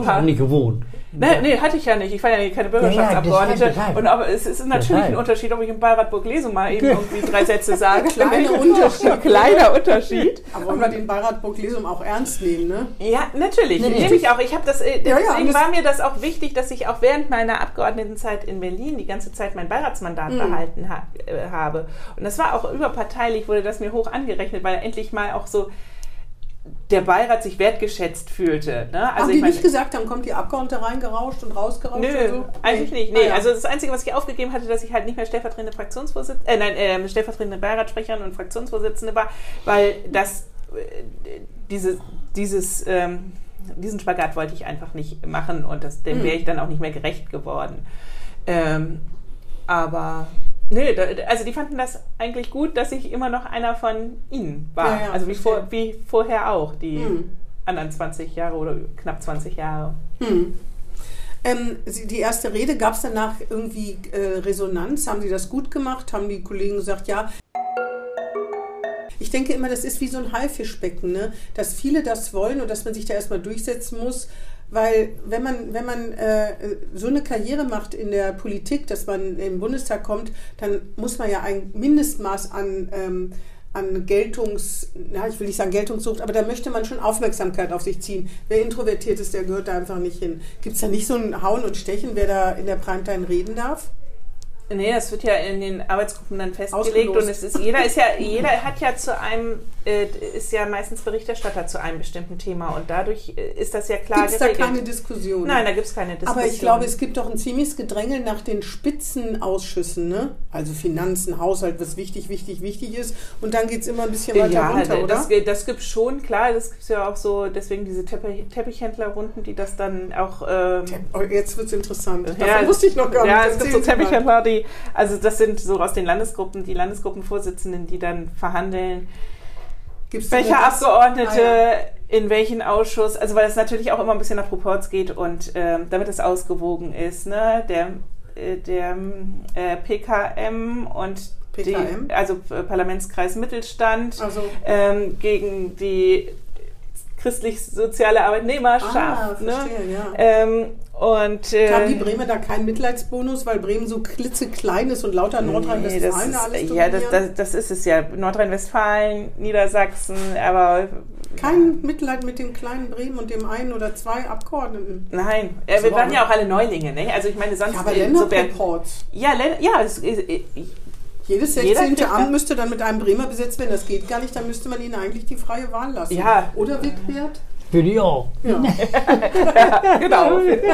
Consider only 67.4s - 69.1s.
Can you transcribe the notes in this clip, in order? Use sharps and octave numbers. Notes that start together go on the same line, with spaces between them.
F#5
B4
E5
G#4
G5
E5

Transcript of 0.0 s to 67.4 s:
ein paar. nicht gewohnt. Nee, nee, hatte ich ja nicht. Ich war ja keine Bürgerschaftsabgeordnete. deshalb, deshalb. Und aber es ist natürlich Deshalb. ein Unterschied, ob ich im Beirat Burg Lesung mal eben irgendwie drei Sätze sage. Kleiner Unterschied. Kleiner Unterschied. Aber wollen wir den Beirat Burg Lesum auch ernst nehmen, ne? Ja, natürlich. Nee, nee. Nehme ich auch. Ich habe das, äh, Ja, ja, deswegen das- war mir das auch wichtig, dass ich auch während meiner Abgeordnetenzeit in Berlin die ganze Zeit mein Beiratsmandat Mhm. behalten ha äh, habe. Und das war auch überparteilich, wurde das mir hoch angerechnet, weil endlich mal auch so der Beirat sich wertgeschätzt fühlte. Ne? haben Also die ich meine, nicht gesagt, dann kommt die Abgeordnete reingerauscht und rausgerauscht Nö, und so? eigentlich nicht. Ah, Nee, ja. also das Einzige, was ich aufgegeben hatte, dass ich halt nicht mehr stellvertretende Fraktionsvorsitzende, äh, nein, äh, stellvertretende Beiratssprecherin und Fraktionsvorsitzende war, weil das, äh, diese, dieses, ähm, diesen Spagat wollte ich einfach nicht machen und das, dem Mhm. wäre ich dann auch nicht mehr gerecht geworden. Ähm, aber nee, also die fanden das eigentlich gut, dass ich immer noch einer von ihnen war. Ja, ja, also wie, vor, wie vorher auch, die Mhm. anderen 20 Jahre oder knapp 20 Jahre. Hm. Ähm, Sie- die erste Rede, gab es danach irgendwie äh, Resonanz? Haben Sie das gut gemacht? Haben die Kollegen gesagt, ja,